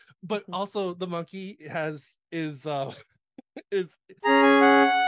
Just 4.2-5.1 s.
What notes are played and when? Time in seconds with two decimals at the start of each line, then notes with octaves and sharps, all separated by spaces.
4.24 C#4 G#4 A#5
4.43 G#5
4.61 F#5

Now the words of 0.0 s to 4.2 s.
But Mhm. also the monkey has is uh is